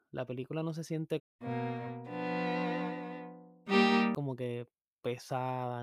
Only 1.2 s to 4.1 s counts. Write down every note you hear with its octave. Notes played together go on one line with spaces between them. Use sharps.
B2 A#3
F3 B3 D4
G3 A#3 D#4 G4 A#4